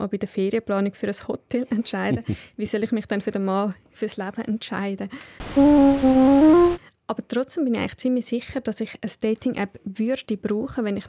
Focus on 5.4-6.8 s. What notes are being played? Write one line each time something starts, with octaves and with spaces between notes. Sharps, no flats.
C#4
D4
C#4
C4
C4
C#4
D#4
F4